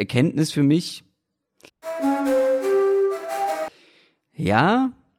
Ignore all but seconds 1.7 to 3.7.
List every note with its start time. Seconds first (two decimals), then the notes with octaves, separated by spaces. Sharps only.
1.84 E5
2.01 C#4
2.25 C5
2.62 G4
3.11 E5
3.28 G5
3.47 D#5